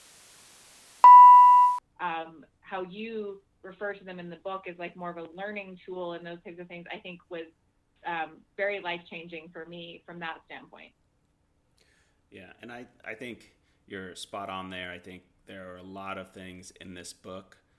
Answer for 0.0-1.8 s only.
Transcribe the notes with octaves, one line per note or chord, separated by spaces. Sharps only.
B5